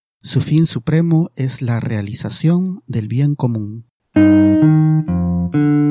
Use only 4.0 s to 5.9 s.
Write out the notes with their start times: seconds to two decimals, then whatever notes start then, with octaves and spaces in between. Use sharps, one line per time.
4.16 G2 D#4
4.62 D#3
5.08 F2
5.54 D3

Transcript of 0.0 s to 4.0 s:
Su fin supremo es la realización del bien común.